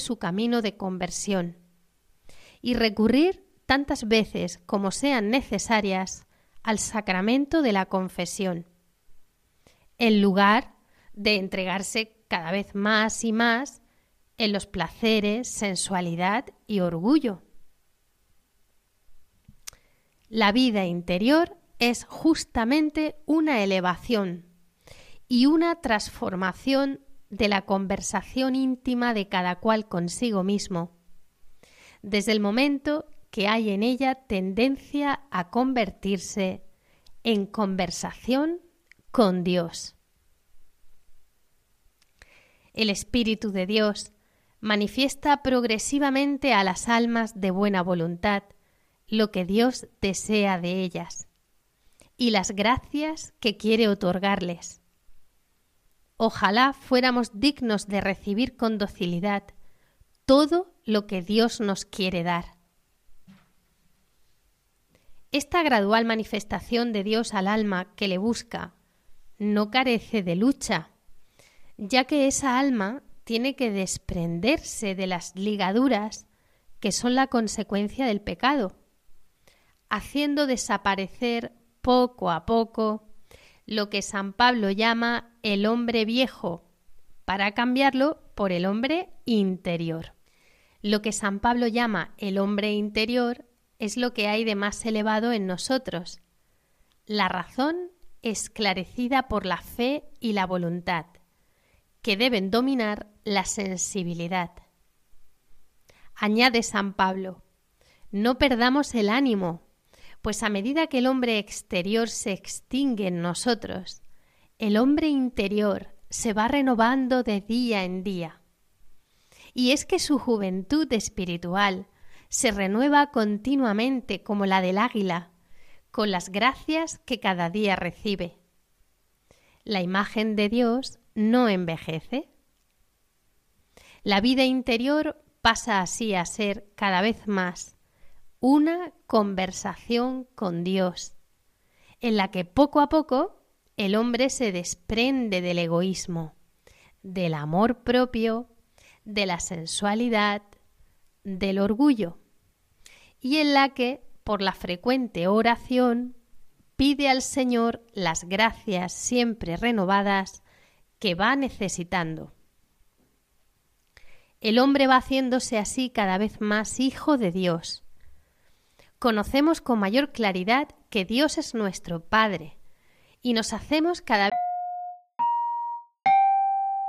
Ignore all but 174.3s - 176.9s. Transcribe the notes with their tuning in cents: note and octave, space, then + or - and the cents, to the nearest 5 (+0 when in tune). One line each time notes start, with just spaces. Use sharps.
F5 +40
A#5 +25
G5 +0